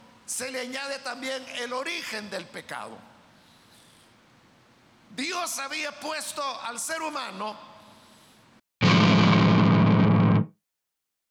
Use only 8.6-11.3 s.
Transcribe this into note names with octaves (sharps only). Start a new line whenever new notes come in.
A2 D3 D#3 F3 F#3 G#3